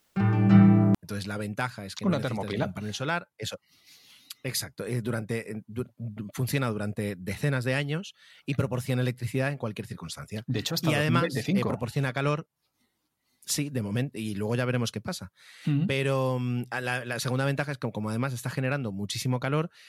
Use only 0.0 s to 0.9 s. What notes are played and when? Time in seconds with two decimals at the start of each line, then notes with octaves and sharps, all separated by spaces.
0.16 A2 G3
0.33 D4
0.49 A2 E3 G3 E4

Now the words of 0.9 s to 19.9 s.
Entonces la ventaja es que Una no termopila. un panel solar, eso. Exacto, durante, du- du- funciona durante decenas de años y proporciona electricidad en cualquier circunstancia. De hecho, hasta Y además 2025. proporciona calor. Sí, de momento, y luego ya veremos qué pasa. Pero mm, la, la segunda ventaja es que como además está generando muchísimo calor,